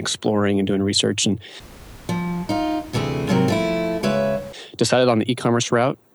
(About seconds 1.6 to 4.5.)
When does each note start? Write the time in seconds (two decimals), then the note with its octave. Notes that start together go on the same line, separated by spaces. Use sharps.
2.09 F3
2.49 D#4 F4
2.93 D2 C3 E3 A3 G#4
3.29 G#2 C3 F#3 C4 A#4
3.48 F3 A3 E4
4.03 C#3 G#3 B4 C#5 E5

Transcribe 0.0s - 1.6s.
exploring and doing research, and